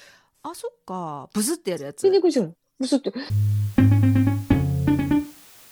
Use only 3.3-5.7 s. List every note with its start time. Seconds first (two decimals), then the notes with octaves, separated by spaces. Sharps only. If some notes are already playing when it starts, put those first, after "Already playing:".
Already playing: G#2
3.78 G#2 C4
3.91 C#4
4.03 C4
4.15 C4
4.27 C#4
4.50 F2 C#3 C#4
4.87 D4
4.99 C#4
5.11 D4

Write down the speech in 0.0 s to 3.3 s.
あ、そっか。ブズってやるやつ。筋肉注射嘘って、